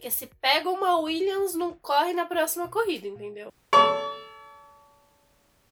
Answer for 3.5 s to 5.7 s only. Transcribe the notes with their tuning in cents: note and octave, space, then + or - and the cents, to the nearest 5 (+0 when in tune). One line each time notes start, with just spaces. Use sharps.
A4 +0 C#5 +45